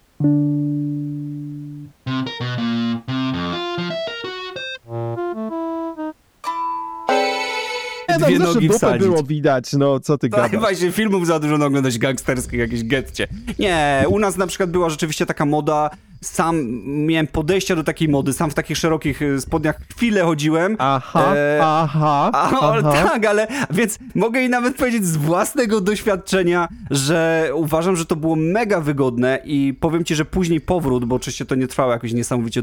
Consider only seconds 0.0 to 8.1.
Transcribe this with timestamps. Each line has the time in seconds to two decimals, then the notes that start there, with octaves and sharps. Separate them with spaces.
0.20 D3 D4
2.07 C3
2.27 A#4
2.41 B2
2.58 A#2
3.08 C3
3.33 F2
3.53 F4
3.78 F3
3.90 E5
4.07 A#4
4.24 F#4
4.56 C5
4.86 A#2
5.16 F4
5.34 A3
5.50 E4
5.97 D#4
6.44 E4 A5 D6
7.09 C4 G#4 A4 B4 C#5 D5 C#7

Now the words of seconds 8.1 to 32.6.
nie, no, dwie nogi wsadzić. było widać, no co ty gadasz. właśnie filmów za dużo oglądać gangsterskich, jakieś getcie. Nie, u nas na przykład była rzeczywiście taka moda sam miałem podejścia do takiej mody, sam w takich szerokich y, spodniach chwilę chodziłem. Aha, e, aha, a, aha. Tak, ale więc mogę i nawet powiedzieć z własnego doświadczenia, że uważam, że to było mega wygodne i powiem ci, że później powrót, bo oczywiście to nie trwało jakoś niesamowicie